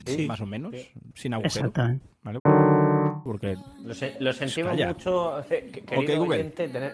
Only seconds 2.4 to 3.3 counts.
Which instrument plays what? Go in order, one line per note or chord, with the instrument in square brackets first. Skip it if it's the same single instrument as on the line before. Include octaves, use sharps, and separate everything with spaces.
[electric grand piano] D3 D#3 F#3